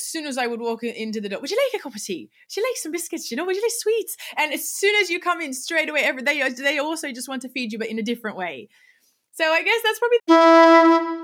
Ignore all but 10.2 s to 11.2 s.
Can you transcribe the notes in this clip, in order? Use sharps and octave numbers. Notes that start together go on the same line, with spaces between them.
E4